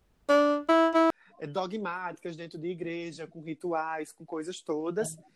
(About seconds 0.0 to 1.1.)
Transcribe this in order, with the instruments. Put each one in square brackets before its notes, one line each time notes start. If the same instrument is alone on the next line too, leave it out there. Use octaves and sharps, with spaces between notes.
[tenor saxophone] D4
E4
E4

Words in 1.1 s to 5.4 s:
é, dogmáticas dentro de igreja, com rituais, com coisas todas.